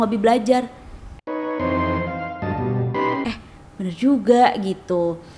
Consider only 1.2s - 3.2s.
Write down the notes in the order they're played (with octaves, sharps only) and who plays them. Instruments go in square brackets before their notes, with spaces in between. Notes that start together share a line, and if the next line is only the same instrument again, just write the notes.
[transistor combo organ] D#4 B4 C#5
F2 E3 C4 D#4 C5 C6
F5
D2 G2 F#3 D#5 A5
B2 G3
C#4 D#4 G4 B4 B5 C6